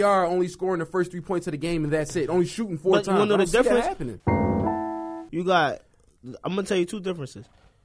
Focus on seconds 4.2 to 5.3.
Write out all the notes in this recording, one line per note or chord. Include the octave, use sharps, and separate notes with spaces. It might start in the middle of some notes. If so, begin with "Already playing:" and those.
D1 G#1 F#2 B4 A#5 C7
E4 F#5 A5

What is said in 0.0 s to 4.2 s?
only scoring the first three points of the game and that's it. Only shooting four But you times. I know don't the see that difference? happening.